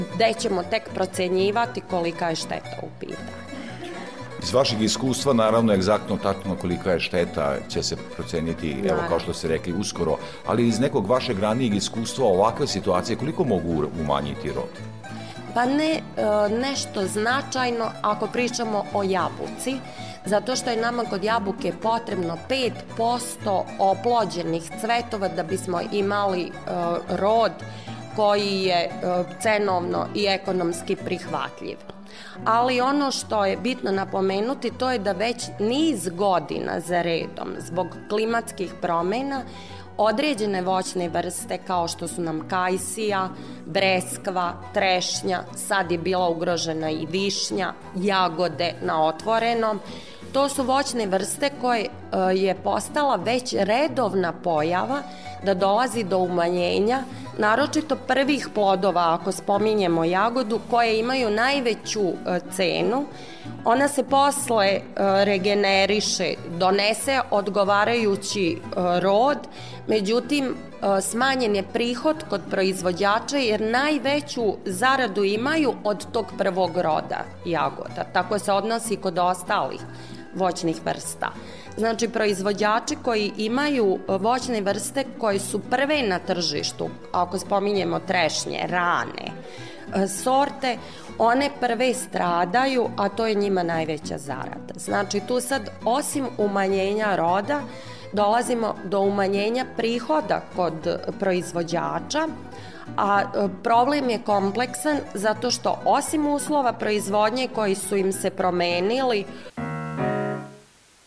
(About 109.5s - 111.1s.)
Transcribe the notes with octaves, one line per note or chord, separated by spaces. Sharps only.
D#2
C#3 G#3 D#4 F#4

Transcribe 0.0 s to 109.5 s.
gde ćemo tek procenjivati kolika je šteta u pitanju. Iz vašeg iskustva, naravno, egzaktno tačno kolika je šteta će se proceniti, evo Naravno. kao što ste rekli, uskoro, ali iz nekog vašeg ranijeg iskustva ovakve situacije, koliko mogu umanjiti rod? Pa ne e, nešto značajno ako pričamo o jabuci, zato što je nama kod jabuke potrebno 5% oplođenih cvetova da bismo imali e, rod koji je e, cenovno i ekonomski prihvatljiv. Ali ono što je bitno napomenuti to je da već niz godina za redom zbog klimatskih promena određene voćne vrste kao što su nam kajsija, breskva, trešnja, sad je bila ugrožena i višnja, jagode na otvorenom. To su voćne vrste koje je postala već redovna pojava da dolazi do umanjenja, naročito prvih plodova, ako spominjemo jagodu, koje imaju najveću e, cenu, ona se posle e, regeneriše, donese odgovarajući rod, međutim smanjen je prihod kod proizvođača jer najveću zaradu imaju od tog prvog roda jagoda. Tako se odnosi kod ostalih voćnih vrsta. Znači, proizvođači koji imaju voćne vrste koje su prve na tržištu, ako spominjemo trešnje, rane, sorte, one prve stradaju, a to je njima najveća zarada. Znači, tu sad, osim umanjenja roda, dolazimo do umanjenja prihoda kod proizvođača, a problem je kompleksan zato što osim uslova proizvodnje koji su im se promenili